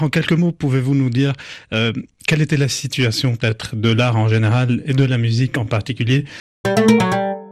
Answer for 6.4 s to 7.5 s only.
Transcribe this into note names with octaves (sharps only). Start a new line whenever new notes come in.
G3
A3
A#4
F#3
G3